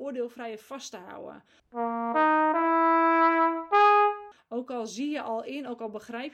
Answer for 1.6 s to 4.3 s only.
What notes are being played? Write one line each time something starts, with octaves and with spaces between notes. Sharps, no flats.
A#3
D#4
E4
G#4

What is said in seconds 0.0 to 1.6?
oordeelvrije vast te houden.